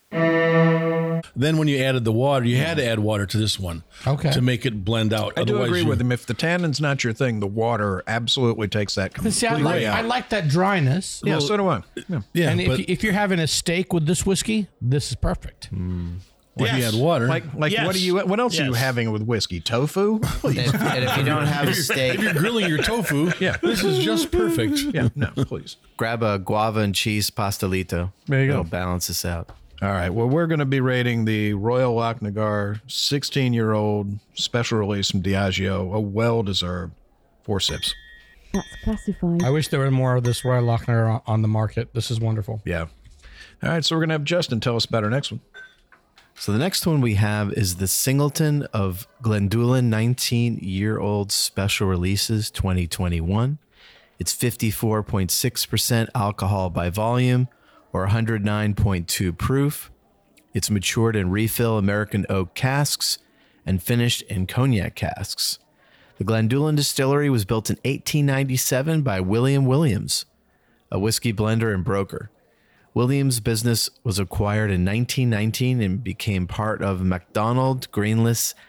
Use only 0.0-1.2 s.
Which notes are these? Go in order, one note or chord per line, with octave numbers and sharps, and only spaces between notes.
E3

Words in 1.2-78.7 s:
Then when you added the water, you had to add water to this one, Okay. to make it blend out. I do Otherwise agree you- with him. If the tannin's not your thing, the water absolutely takes that But see, I like, out. I like that dryness. yeah, so do I. Yeah. Yeah, and if, you- if you're having a steak with this whiskey, this is perfect. Hmm. If you Yes. add water, Like, like, Yes. what are you? What else are you having with whiskey? Tofu? Please. And, and if you don't have a steak, if you're grilling your tofu, Yeah. this is just perfect. yeah, no, please. grab a guava and cheese pastelito. There you go. It'll balance this out. All right. Well, we're going to be rating the Royal Lochnagar 16 year old special release from Diageo, a well deserved four sips. That's classified. I wish there were more of this Royal Lochner on- on the market. This is wonderful. Yeah. All right. So we're going to have Justin tell us about our next one. So the next one we have is the Singleton of Glendullan 19 year old special releases 2021. It's 54.6% alcohol by volume or 109.2 proof. It's matured in refill American oak casks and finished in cognac casks. The Glendullan distillery was built in 1897 by William Williams, a whiskey blender and broker. Williams' business was acquired in 1919 and became part of MacDonald, Greenlees,